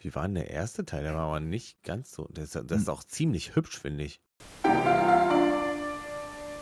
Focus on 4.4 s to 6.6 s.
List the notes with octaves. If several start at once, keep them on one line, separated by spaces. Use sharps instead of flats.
E2 C3 E3 G3 G4 G5
F4 F5
F4 F5
D4 D5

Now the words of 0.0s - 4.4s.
Wie war denn der erste Teil? Der war aber nicht ganz so. Das, das ist hm. auch ziemlich hübsch, finde ich.